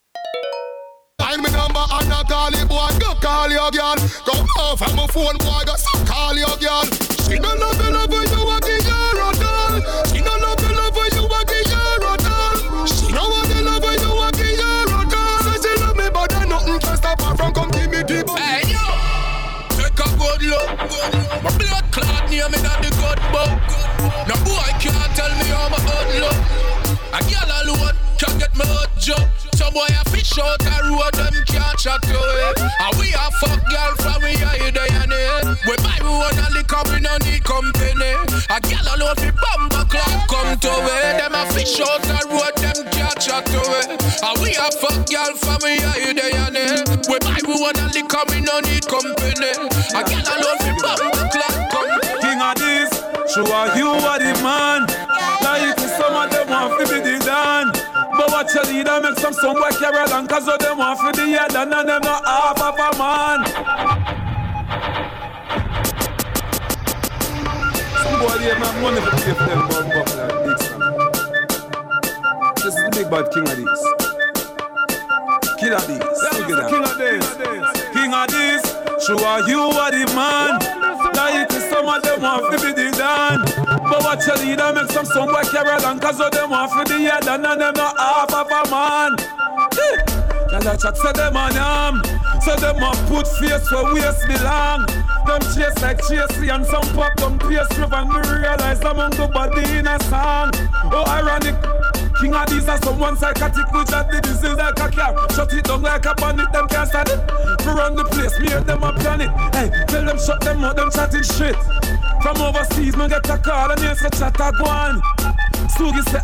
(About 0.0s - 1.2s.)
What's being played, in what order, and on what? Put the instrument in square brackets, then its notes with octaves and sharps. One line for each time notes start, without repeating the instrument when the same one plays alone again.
[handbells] F5
E5
B4
C#5
A#5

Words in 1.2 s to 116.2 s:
Find me number and I call it boy, go call your girl. Come off of my phone boy, go call your girl. She no love boy a fish out a road, them can't chat to it. And we a fuck girl from we a here day and here. We buy we wanna lick up, we no need company. A girl alone fi bumper clock come to it. Them a fish out a road, them can't chat to it. And we a fuck girl from we a here day and here. We buy we wanna lick up, we no need company. A girl alone fi bumper clock come. King Addies, sure you are the man. Like some of them want to be the dan. Watch your leader make some some boy carry along Cause of them want to be head and none them not half of a man. Some boy here have money to pay for them bum like big son This is the big bad King Addies King Addies, look at that. King Addies, king of these Sure you are the man Like some of them want to be the dan But watch your leader make some some boy carry Cause of them want to be head and none them not half of a man. Girl a chat say them on arm So them a put face where waist belong. Them chase like chasey and some pop them pace proof And me realize I'm on good body in a song. Oh ironic King Addies are someone psychotic which at the disease like a cat Shut it down like a bandit, them can't stand it. We run the place, me and them a planet Hey, tell them shut them out, them chatting shit. From overseas, me get a call and yes, a chat a go on Sugi say